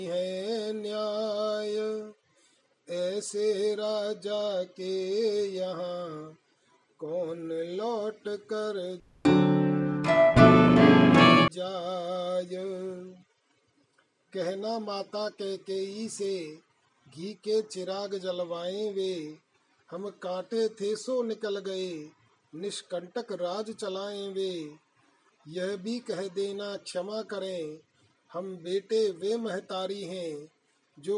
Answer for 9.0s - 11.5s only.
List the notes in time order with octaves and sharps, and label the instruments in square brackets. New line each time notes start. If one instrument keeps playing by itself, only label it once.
[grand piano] D3 F#3 [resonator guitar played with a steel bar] C4
[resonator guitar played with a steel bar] E2 A#2 E5 [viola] D4
[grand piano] D2 D6 [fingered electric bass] B2 F3 [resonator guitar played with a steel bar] G#3 D4 E5 [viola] A4
[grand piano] G2 C#4 [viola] D3 G#4 [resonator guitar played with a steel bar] A3
[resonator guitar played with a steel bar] C3 C#4 [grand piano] E3 [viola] C#5 D5